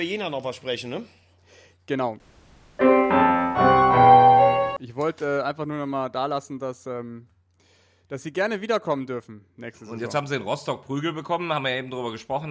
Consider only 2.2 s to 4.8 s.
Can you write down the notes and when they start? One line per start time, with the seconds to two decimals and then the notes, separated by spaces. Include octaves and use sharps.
2.79 C4 G4 D5
3.10 F2 C#5 A5
3.56 C2 G3 C4 F#5 C#6
3.91 E2 B2 G5 B5
4.37 C#5